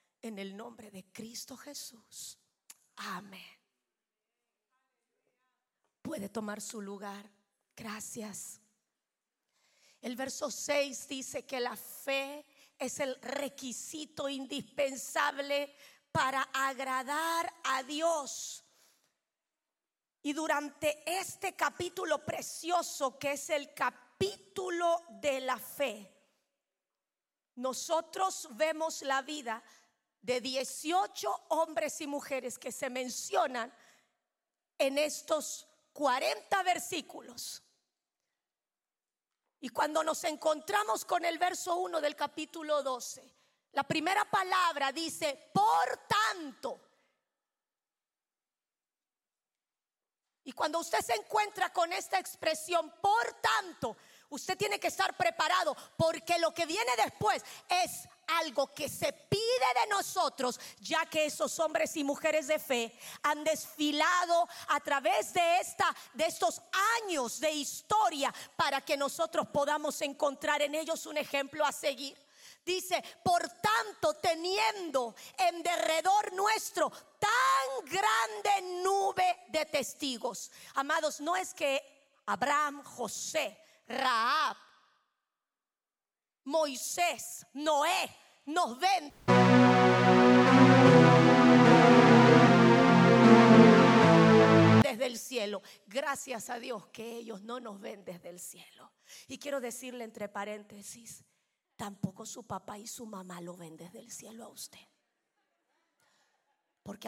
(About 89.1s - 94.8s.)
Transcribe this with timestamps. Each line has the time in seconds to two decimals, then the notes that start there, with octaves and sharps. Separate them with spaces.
89.28 B2 F#3 B3
90.46 C4
90.85 C3 E3 B3
91.65 A#3
92.44 C3 F3
93.23 A3
94.02 A2 E3 A3